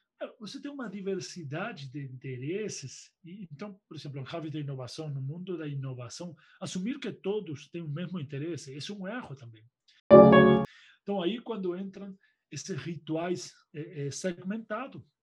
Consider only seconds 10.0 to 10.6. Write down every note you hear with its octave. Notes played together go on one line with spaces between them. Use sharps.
D2 C#3 F#3 C#4 D5
C#5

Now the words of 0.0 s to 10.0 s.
você tem uma diversidade de interesses. E, então, por exemplo, no Hub da inovação, no mundo da inovação, assumir que todos têm o mesmo interesse, esse é um erro também.